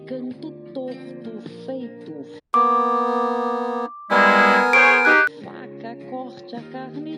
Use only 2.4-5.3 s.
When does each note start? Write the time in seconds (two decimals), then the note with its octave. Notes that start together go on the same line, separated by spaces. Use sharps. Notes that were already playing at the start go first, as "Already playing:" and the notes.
2.54 A#3 B3 D6
4.11 G3 G#3 B3 E4 A#4 G#5
4.73 G#4 C5 C#5 D7
5.05 D#4 G4 G#4 F#6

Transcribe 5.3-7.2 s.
faca corte a carne